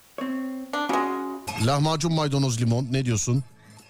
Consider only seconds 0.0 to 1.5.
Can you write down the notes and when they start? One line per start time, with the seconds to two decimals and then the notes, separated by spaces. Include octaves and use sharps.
0.18 C4 C#5
0.73 D4
0.89 C#3 G#3 C#4 F#4